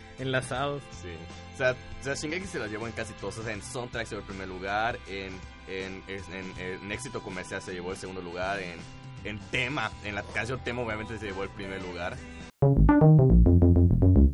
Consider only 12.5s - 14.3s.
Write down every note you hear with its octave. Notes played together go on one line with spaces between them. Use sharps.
C#3
G#1
D4
D#3
C3
A#1
F2
F2
F2
E1
F#2
C#2